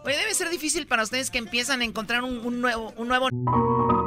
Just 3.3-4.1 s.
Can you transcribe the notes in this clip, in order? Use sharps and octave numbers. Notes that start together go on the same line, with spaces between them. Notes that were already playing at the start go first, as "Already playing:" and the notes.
Already playing: B2
B5
A#3 A#5 C#6
C#6
F#3 B5 D#6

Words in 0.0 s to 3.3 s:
Oye, debe ser difícil para ustedes que empiezan a encontrar un, un nuevo, un nuevo